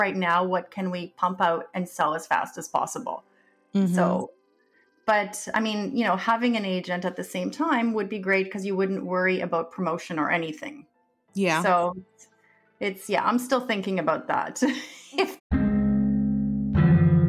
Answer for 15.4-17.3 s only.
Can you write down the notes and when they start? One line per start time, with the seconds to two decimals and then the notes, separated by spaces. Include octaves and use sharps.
15.51 C#2 G#3 C4
16.75 F#2 D3 E3 F3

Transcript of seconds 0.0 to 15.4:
right now? What can we pump out and sell as fast as possible? Mm-hmm. So, but I mean, you know, having an agent at the same time would be great because you wouldn't worry about promotion or anything. Yeah. So it's yeah i'm still thinking about that if